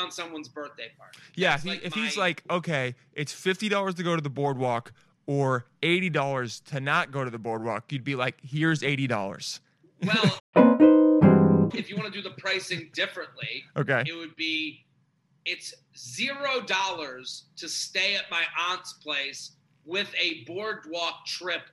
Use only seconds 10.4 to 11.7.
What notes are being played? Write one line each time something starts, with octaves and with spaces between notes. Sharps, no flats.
A#3 C4 C#4 B4 D5 D#5
D#4 B4 C5
G2 E3 G3 G#3 C4 F#4